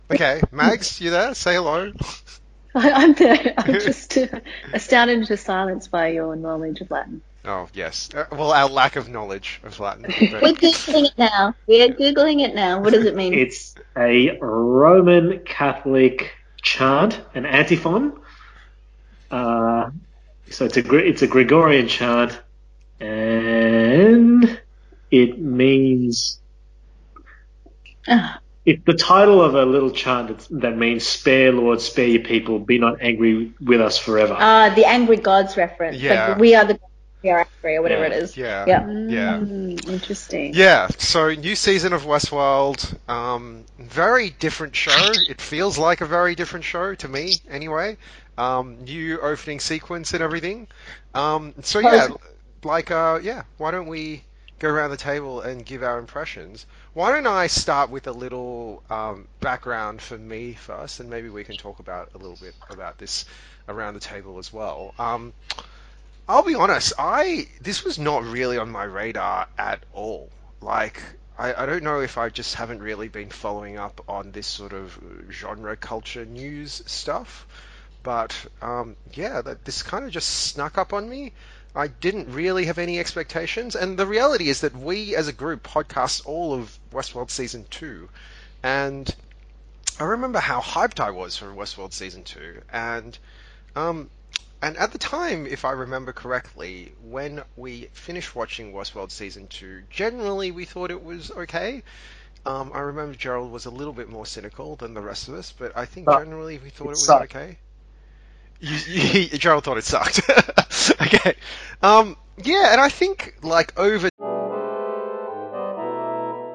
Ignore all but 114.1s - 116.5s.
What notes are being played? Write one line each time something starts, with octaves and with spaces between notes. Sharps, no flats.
B2 G3 A3 D4 G#4
G#3 A3 G4 A4 B4 C5
G#2 G5
G3 B3 C5 D5 D#5
B2 A3 E4 E5 A#5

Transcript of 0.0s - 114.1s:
Okay, Mags, you there? Say hello. I'm there. I'm just uh, astounded into silence by your knowledge of Latin. Oh yes. Uh, well, our lack of knowledge of Latin. We're googling it now. We're googling it now. What does it mean? It's a Roman Catholic chant, an antiphon. Uh, so it's a it's a Gregorian chant, and it means Ah, It's the title of a little chant that's- that means "Spare, Lord, spare your people. Be not angry with us forever." Ah, the Angry Gods reference. Yeah. Like, we are the we are angry or whatever Yeah. it is. yeah. Yeah. Yeah. mm, interesting. Yeah, so new season of Westworld. Um, very different show. It feels like a very different show to me, anyway. Um, new opening sequence and everything. Um, so yeah, like uh, yeah. Why don't we go around the table and give our impressions? Why don't I start with a little um, background for me first, and maybe we can talk about a little bit about this around the table as well. Um, I'll be honest, I this was not really on my radar at all. Like, I, I don't know if I just haven't really been following up on this sort of genre culture news stuff, but um, yeah, that this kind of just snuck up on me. I didn't really have any expectations, and the reality is that we as a group podcast all of Westworld season two, and I remember how hyped I was for Westworld season two, and um, and at the time, if I remember correctly, when we finished watching Westworld season two, generally we thought it was okay. Um, I remember Gerald was a little bit more cynical than the rest of us, but I think But generally we thought it, it was sucked. okay. You, you, Gerald thought it sucked. okay. Um, yeah, and I think like over